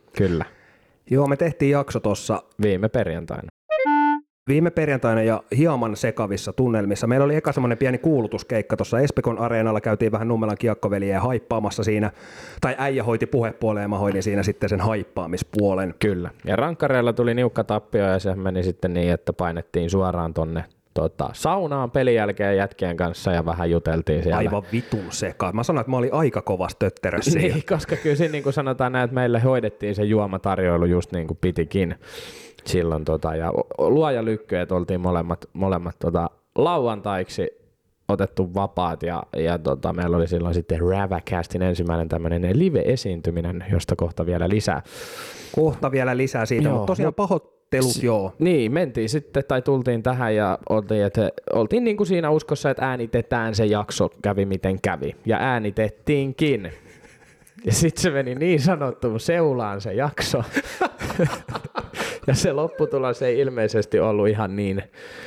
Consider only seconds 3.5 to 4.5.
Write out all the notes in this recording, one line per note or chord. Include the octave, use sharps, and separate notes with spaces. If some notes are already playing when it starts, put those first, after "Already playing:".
D#5
C5
D4